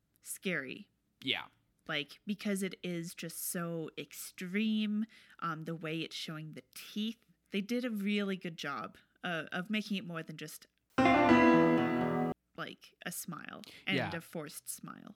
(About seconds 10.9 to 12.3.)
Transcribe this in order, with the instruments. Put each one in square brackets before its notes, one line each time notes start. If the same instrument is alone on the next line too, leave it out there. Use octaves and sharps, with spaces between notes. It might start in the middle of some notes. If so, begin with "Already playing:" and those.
[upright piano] C4
[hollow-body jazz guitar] F4
[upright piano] D4
[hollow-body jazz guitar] B3 [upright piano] E4
[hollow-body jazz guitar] E2
B2
E2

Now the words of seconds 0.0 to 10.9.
scary. Yeah. Like because it is just so extreme, um, the way it's showing the teeth, they did a really good job uh, of making it more than just